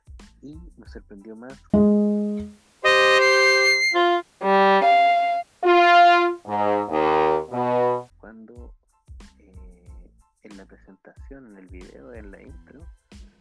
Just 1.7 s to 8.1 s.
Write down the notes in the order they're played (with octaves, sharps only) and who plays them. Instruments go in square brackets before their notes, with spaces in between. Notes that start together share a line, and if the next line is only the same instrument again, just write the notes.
[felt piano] G#3
[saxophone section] G4 C5 [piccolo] D#5
[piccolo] C7
[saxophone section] F4
[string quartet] G3
F5
[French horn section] F4
G#2
D#2
B2